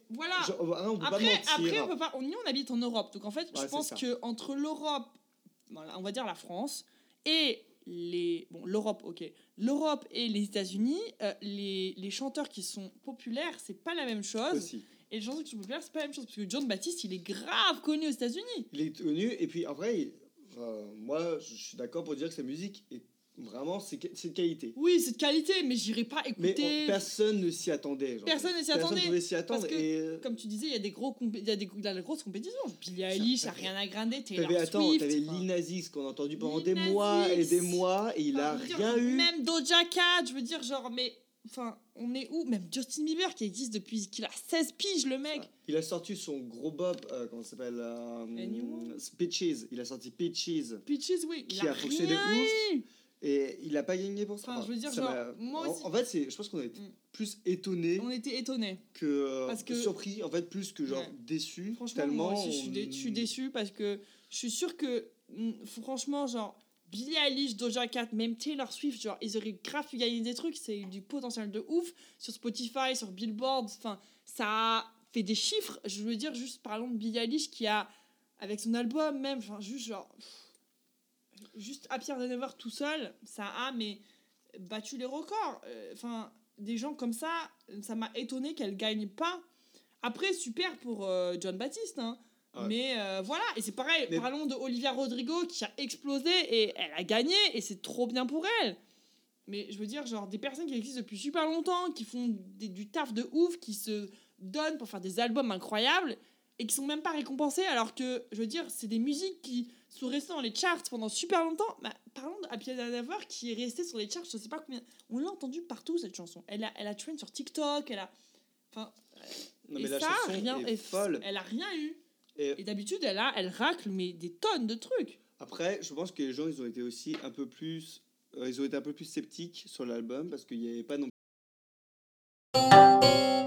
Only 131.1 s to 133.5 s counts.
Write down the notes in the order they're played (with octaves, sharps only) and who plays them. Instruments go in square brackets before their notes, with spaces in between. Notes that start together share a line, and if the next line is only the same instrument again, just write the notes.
[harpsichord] C4
[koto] G3
[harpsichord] C4 C#4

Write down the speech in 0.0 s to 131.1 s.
Voilà. je- on pas Après, mentir. après, on peut pas. On, nous, on habite en Europe, donc en fait, Ouais, je pense que entre l'Europe, on va dire la France, et les bon, l'Europe, ok, l'Europe et les États-Unis, euh, les, les chanteurs qui sont populaires, c'est pas la même chose, Aussi. et les chanteurs qui sont populaires, c'est pas la même chose, parce que John Baptiste, il est grave connu aux États-Unis. Il est connu, et puis en vrai, il- enfin, moi, je suis d'accord pour dire que sa musique est vraiment, c'est de qualité. Oui, c'est de qualité, mais j'irai pas Mais écouter. on- personne ne s'y attendait. genre. Personne ne s'y Personne attendait, pouvait s'y attendre. parce que, et euh, Comme tu disais, il y a des gros y a des, y a des grosses compétitions. Billie Eilish, ça n'a rien à grinder. Taylor t'avais attends, Swift. t'avais. Lil Nas qu'on a entendu pendant des mois et des mois et il a Enfin, veux rien dire, eu. Même Doja Cat, je veux dire, genre, mais. Enfin, on est où? Même Justin Bieber qui existe depuis qu'il a 16 piges, le mec. Il a sorti son gros bob, euh, comment ça s'appelle euh, Anyone? Peaches. Il a sorti Peaches Peaches, oui. Qui il a fonctionné de rien eu. Et il a pas gagné pour ça. Enfin, je veux dire, genre, moi en- aussi- En, fait, c'est, je pense qu'on a été Mm. plus étonnés On était étonnés. que, euh, Parce que- surpris, en fait, plus que genre Ouais. déçus. Franchement, tellement moi aussi, je suis, on- dé- je suis déçue parce que je suis sûre que, mm, franchement, genre, Billie Eilish, Doja Cat, même Taylor Swift, genre, ils auraient grave pu gagner des trucs. C'est du potentiel de ouf sur Spotify, sur Billboard. Enfin, ça a fait des chiffres. Je veux dire, juste parlons de Billie Eilish qui a, avec son album même, enfin, juste genre. pff, Juste Happier Than Ever tout seul, ça a, mais battu les records. Euh, Enfin, des gens comme ça, ça m'a étonné qu'elle gagne pas. Après, super pour euh, John Baptiste, hein. Ouais. Mais euh, voilà, et c'est pareil, Mais- parlons de Olivia Rodrigo qui a explosé et elle a gagné et c'est trop bien pour elle. Mais je veux dire, genre, des personnes qui existent depuis super longtemps, qui font des- du taf de ouf, qui se donnent pour faire des albums incroyables et qui sont même pas récompensés alors que, je veux dire, c'est des musiques qui sont restées dans les charts pendant super longtemps. Bah, parlons de Happy qui est resté sur les charts, je sais pas combien. On l'a entendu partout cette chanson. Elle a, elle a trend sur TikTok, elle a. Enfin, Non, et mais la ça, chanson rien, est folle. Elle a rien eu. Et Et d'habitude, elle, a, elle racle mais des tonnes de trucs. après, je pense que les gens, ils ont été aussi un peu plus. Ils ont été un peu plus sceptiques sur l'album parce qu'il n'y avait pas non